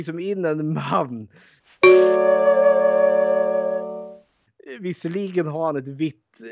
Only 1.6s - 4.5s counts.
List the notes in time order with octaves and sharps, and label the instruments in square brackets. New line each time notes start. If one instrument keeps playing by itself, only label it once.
[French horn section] F#3 A3 D5 [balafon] F#4 [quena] C#5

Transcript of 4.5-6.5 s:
Visserligen har han ett vitt